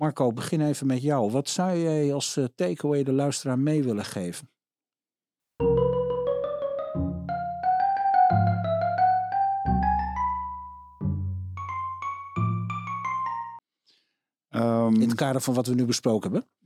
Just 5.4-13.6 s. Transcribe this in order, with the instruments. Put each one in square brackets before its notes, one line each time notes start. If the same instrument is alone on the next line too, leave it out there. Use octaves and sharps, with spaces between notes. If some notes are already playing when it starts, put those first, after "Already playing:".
[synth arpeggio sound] C2 C3 F3 A#4
B4
B4
B4
C#5
D5
C#5
D#5
E2 C#3 F3
F5
F#5
G5
G5
F#5
G#2 F3 F5
F5
E5
F5
F#5
G5
C#2 B2 F#3 G5
G#5
A5
B5
F#2 D3 G3
C#6
C6
C#6
A2 F3 D6
D6
C#6
C6
A#5